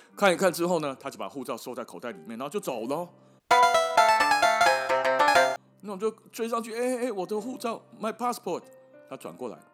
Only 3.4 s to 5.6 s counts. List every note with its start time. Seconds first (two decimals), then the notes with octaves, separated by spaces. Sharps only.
3.51 B3 B4 F5
3.63 F5
3.74 E5
3.97 A3 A4 F5
4.09 A5
4.20 D3 D4 A5
4.31 G#5
4.42 A3 F5
4.61 F5
4.66 C3 C4 G#5
4.89 C3 C4
5.05 C3 C4
5.19 D3 D4
5.27 G#5
5.35 C3 C4 F5